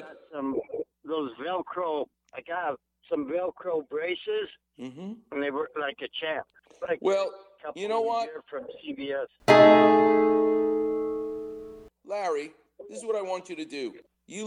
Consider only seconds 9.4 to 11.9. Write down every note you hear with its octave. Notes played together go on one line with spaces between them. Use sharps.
A3 D#4 G#4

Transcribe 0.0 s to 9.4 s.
I got some those Velcro. I got some Velcro braces, Mm-hmm. and they work like a champ. Like Well, a you know what? From CBS.